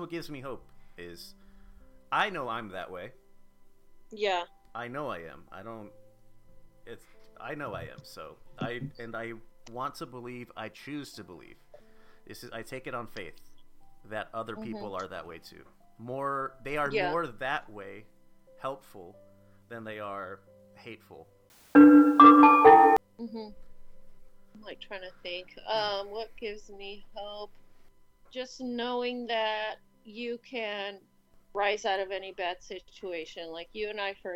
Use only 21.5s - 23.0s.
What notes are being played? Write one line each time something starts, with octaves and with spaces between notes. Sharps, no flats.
D4 B4
D4 B4 D6
A5
E4 A4 G5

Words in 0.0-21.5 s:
what gives me hope. Is I know I'm that way. Yeah. I know I am. I don't. It's. I know I am. So I and I want to believe. I choose to believe. This is. I take it on faith that other people are that way too. More. They are Yeah. more that way, helpful, than they are hateful.